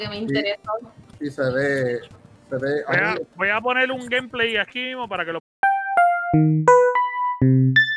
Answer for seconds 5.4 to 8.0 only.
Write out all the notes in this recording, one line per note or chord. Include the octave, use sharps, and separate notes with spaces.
G5
F5
D#3
B4
B5
C3
A6